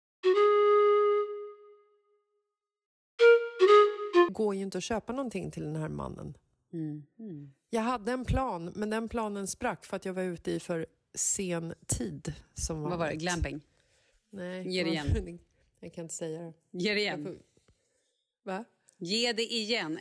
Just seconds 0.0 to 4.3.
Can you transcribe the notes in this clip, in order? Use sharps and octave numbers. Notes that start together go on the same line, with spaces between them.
F#4
G#4
A#4
F#4
G#4
F4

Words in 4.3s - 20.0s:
går ju inte att köpa någonting till den här mannen. Jag hade en plan men den planen sprack för att jag var ute i för sen tid. Som Vad var det? vanligt. Glamping? Nej, Ge det igen. Jag kan inte säga det. Ge det igen. får- Va? Ge det igen,